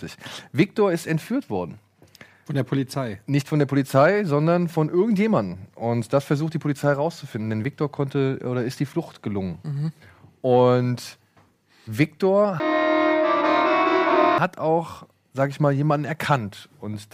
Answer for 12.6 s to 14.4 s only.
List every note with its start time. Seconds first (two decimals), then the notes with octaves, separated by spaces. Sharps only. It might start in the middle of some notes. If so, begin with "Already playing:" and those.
Already playing: D#4 F4
13.23 D4 E4
13.43 D#4 F4
13.64 E4 F#4
13.85 E4 F#4
14.06 D#4 F4